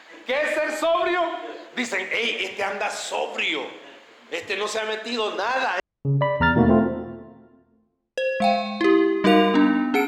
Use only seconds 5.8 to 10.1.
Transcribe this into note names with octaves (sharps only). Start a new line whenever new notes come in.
C#3
D5 B5
E2 A#5 F6 A6
B2 D#3 A3 A#3 F#4
A3 C4 F4
C5
G#3 F5 G5
E4 G4
G3 D#4 F#4 A#4 F5 F7
B3 D4
C#4 G#4 F#5 C#7 D7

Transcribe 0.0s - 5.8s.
¿Qué es ser sobrio? Dicen, hey, este anda sobrio. Este no se ha metido nada.